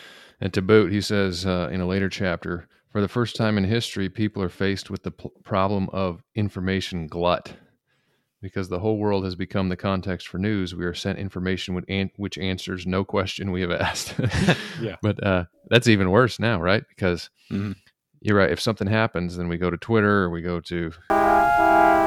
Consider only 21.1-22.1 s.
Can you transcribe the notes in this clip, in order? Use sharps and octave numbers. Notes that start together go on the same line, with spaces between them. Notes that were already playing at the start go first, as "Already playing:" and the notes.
Already playing: G#3 E4 G4
F5 G#5
G#3 E4 G4